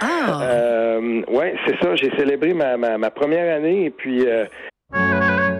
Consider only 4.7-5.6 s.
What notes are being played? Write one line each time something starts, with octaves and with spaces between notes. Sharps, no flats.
F#2 F#3 A3 C#4 C#5
B4
C#5
B4
C#5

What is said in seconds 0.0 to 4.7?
Ah. Euh, ouais, c'est ça. J'ai célébré ma, ma, ma première année et puis euh,